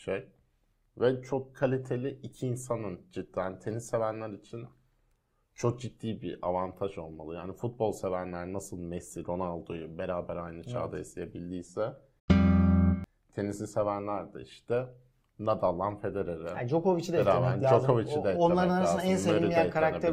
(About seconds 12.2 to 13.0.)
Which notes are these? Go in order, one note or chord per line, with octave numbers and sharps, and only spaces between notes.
F2 G3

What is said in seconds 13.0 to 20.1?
tenisi sevenler de işte Nadal'la Federer'i. Yani Djokovic'i de eklemek lazım. Djokovic'i de Onların arasında lazım. en sevilmeyen karakter